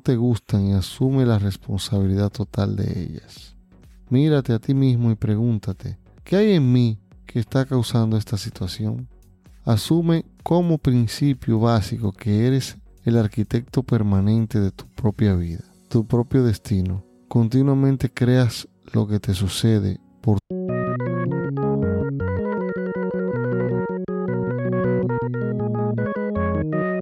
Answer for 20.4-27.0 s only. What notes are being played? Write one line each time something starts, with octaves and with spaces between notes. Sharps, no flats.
F#3
B2 D#5
B2
B4
F3 C#5
C#3
A#4
C#3
G#4
G#3
F#2 A#4
C#3
F#2 A#4
B4
G#3 A#4
B4
A#4
F#3 B4
A#4
F#3 B4
A#4
F#3 B4
A#4
F#3 B4
A#4
B4
B2 A#4
B4
F#3 A#4
B4
F#3 A#4
F#3
F#3 G#4
B2 B4
A#4
B2 B4
C#5
F#3
C#5
B2 B4
B2
A#4
B2
A#4
G#3
A#2 G#4
G#3 G#4
G#3 B4
C#5
G#3 B4
F2 C#5
D#3
F#3 D#5